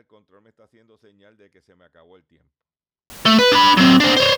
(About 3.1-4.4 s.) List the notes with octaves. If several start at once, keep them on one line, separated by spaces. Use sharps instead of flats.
A3
B4
D4 B5
F#3 C4
D4 C5
C5 C#5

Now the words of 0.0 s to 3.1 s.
el control me está haciendo señal de que se me acabó el tiempo.